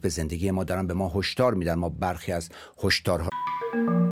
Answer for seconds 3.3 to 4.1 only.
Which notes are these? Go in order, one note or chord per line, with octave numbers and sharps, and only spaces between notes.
B5
D6
A#4
A#3
F3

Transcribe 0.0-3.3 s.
به زندگی ما دارن به ما هشدار میدن. ما برخی از هشدارها